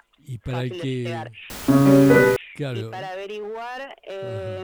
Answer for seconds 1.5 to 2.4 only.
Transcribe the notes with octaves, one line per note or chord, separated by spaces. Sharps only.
C#3
G3 C#4
B2 G3 B4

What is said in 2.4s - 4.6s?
Y para averiguar